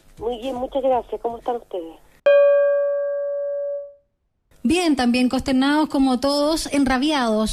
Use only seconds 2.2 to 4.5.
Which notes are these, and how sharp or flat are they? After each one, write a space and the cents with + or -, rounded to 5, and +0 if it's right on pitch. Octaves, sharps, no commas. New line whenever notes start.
C#5 +45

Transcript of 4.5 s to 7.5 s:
Bien, también consternados como todos, enrabiados.